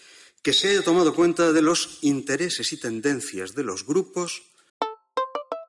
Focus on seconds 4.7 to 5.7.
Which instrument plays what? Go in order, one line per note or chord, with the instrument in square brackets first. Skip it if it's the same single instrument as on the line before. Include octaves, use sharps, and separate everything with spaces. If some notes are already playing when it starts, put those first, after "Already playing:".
[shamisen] A4
C5
D5
E5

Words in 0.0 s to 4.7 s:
que se haya tomado cuenta de los intereses y tendencias de los grupos